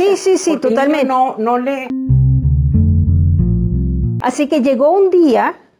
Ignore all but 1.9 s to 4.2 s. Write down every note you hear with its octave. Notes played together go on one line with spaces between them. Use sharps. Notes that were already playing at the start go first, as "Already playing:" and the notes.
Already playing: C4
C2 C3
D2 C3
G1 F2 D3 A3
F1 F2 D3
A#1 A2 F3
C2 C3
A#2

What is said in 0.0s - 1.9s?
Sí, sí, sí, totalmente. No, no le...